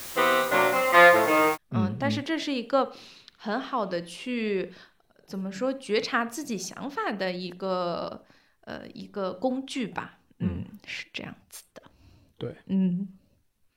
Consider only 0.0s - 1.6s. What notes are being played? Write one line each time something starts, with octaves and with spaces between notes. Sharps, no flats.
E3 B3 C4 G4
C3 F#3 A#3 D4
C4
F3
A2
D#3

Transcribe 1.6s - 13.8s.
嗯，但是这是一个很好的去怎么说觉察自己想法的一个呃一个工具吧。嗯，是这样子的。对，嗯。